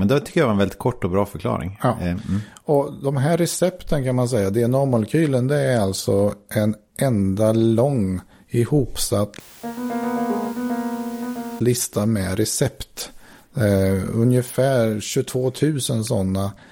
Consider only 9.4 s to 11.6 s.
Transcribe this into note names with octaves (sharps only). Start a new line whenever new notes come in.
A#3
B3
A#3
B3
A#3
G#3
A#3
B3
A#3
B3
A#3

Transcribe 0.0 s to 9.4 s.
Men det tycker jag var en väldigt kort och bra förklaring. Ja. Eh, mm. Och de här recepten kan man säga, DNA-molekylen det är alltså en enda lång ihopsatt